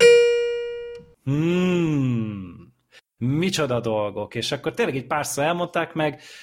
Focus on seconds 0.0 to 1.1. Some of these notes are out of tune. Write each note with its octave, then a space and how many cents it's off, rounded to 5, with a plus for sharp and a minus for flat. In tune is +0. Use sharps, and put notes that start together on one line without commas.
A#4 +35